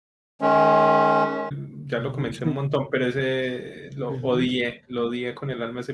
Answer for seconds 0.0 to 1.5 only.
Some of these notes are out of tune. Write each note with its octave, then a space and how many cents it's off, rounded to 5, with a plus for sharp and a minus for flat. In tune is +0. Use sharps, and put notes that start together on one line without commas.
D#3 +0 G#3 +40 C#4 +0